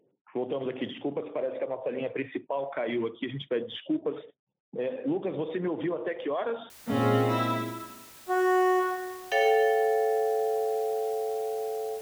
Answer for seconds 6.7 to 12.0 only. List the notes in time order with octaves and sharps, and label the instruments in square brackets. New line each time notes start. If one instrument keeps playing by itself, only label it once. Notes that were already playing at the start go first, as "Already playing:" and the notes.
[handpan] A#2 G#3 A#3 [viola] C4 C#4
[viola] E4
[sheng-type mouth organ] F#4
[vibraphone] A4 C#5 F5 G5